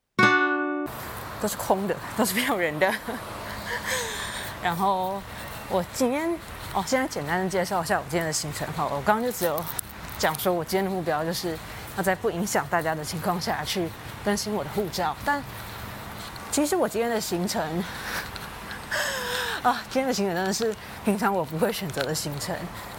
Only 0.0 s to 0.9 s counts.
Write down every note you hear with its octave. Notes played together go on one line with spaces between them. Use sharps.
D4 F#4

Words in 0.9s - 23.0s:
都是空的，都是没有人的。然后，我今天哦，现在简单的介绍一下我今天的行程。好，我刚刚就只有。讲说，我今天的目标就是要在不影响大家的情况下去更新我的护照。但其实我今天的行程，啊，今天的行程真的是平常我不会选择的行程，